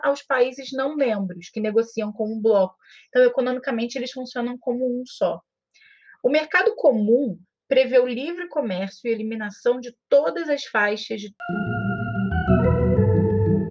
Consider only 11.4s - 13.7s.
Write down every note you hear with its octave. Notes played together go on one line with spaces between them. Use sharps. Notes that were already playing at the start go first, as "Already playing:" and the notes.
Already playing: F5
F3 G#3
A#2
G3
A#2
G3
E2 F#5
B2 F#3 E5
A#4
E2 B4
B2 F#3
G2 A4
E3 G3
G2
E3 G3